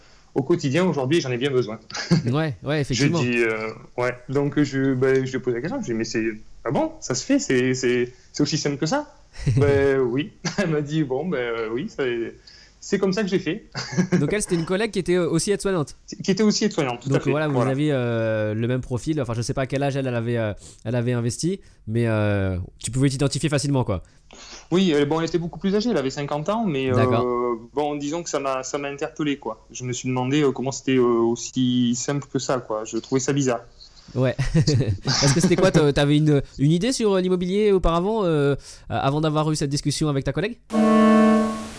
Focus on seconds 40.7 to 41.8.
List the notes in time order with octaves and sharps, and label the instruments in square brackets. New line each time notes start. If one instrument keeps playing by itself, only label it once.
[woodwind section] D3 D#3 A3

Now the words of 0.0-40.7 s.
au quotidien aujourd'hui, j'en ai bien besoin. Ouais, ouais, Je effectivement. dis, euh, ouais. Donc je, ben, je lui ai posé la question. Je lui ai dit, mais c'est, ah bon, ça se fait, c'est, aussi simple que ça? Ben oui. Elle m'a dit, bon, ben oui, ça- c'est comme ça que j'ai fait. Donc elle, c'était une collègue qui était aussi aide-soignante. Qui était aussi aide-soignante. Donc voilà, vous aviez le même profil. Enfin, je sais pas à quel âge elle, avait, elle avait investi, mais tu pouvais t'identifier facilement, quoi. Oui, bon, elle était beaucoup plus âgée, elle avait 50 ans, mais bon, disons que ça m'a, ça m'a interpellé, quoi. Je me suis demandé comment c'était aussi simple que ça, quoi. Je trouvais ça bizarre. Ouais. Est-ce que c'était quoi T'avais une, une idée sur l'immobilier auparavant, euh, avant d'avoir eu cette discussion avec ta collègue?